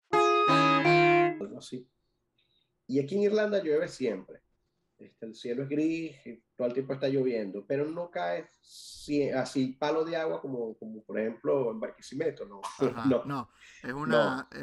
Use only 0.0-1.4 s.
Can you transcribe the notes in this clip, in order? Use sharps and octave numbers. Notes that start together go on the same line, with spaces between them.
F4 G#4 D#6
D#3 C#4 E4
D#3 F4 D7